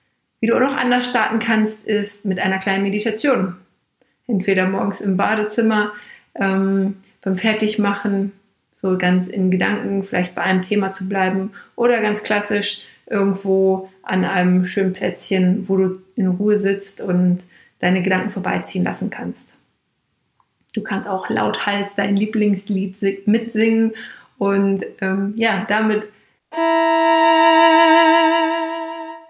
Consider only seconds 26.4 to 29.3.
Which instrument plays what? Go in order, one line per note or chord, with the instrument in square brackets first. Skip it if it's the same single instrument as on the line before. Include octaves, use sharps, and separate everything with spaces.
[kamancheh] E4 A#5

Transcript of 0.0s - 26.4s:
Wie du auch noch anders starten kannst, ist mit einer kleinen Meditation. Entweder morgens im Badezimmer, ähm, beim Fertigmachen, so ganz in Gedanken vielleicht bei einem Thema zu bleiben oder ganz klassisch irgendwo an einem schönen Plätzchen, wo du in Ruhe sitzt und deine Gedanken vorbeiziehen lassen kannst. Du kannst auch lauthals dein Lieblingslied mitsingen und ähm, ja, damit